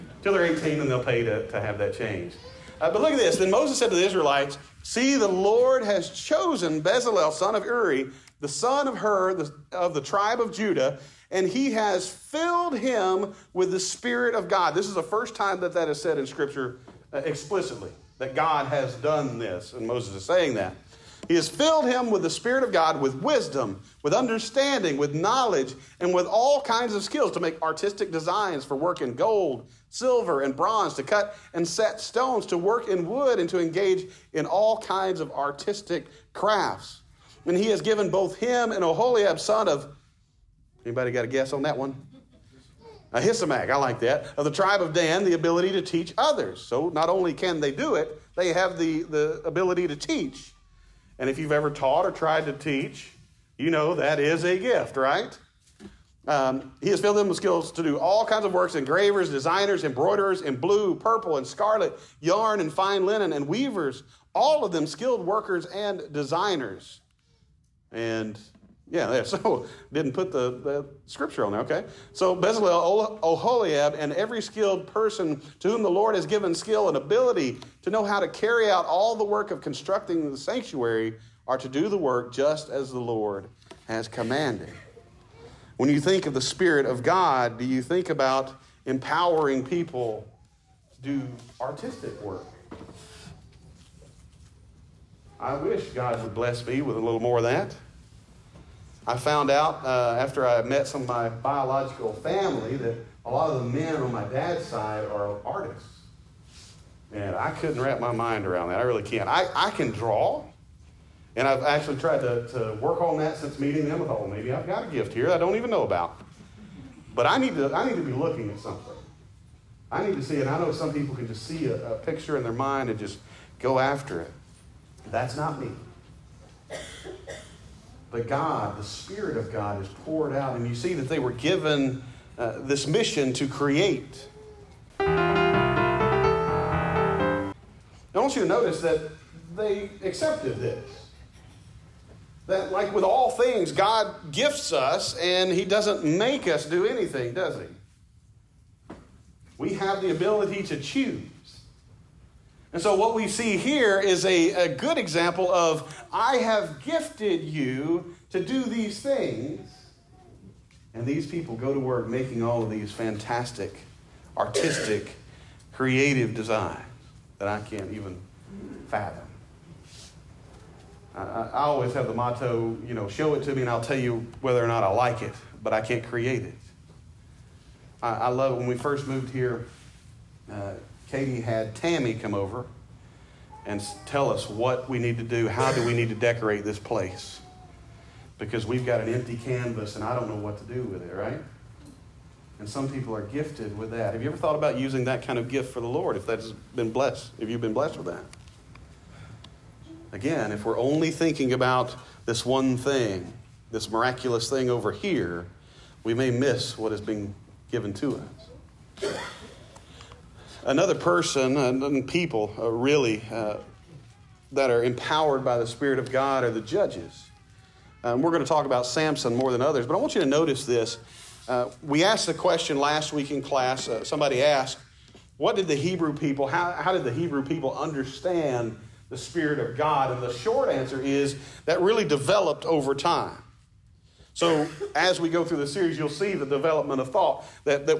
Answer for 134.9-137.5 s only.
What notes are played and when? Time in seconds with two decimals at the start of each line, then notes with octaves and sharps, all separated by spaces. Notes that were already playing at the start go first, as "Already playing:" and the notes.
135.00 G4
135.06 E2
135.17 F4
135.29 G3
135.35 F4
135.53 C2 F4
135.76 C2 F4
136.00 C2 A4
136.12 G4
136.24 E2 A4
136.48 F1
136.72 E2
136.96 G3 A4
137.19 G2 C5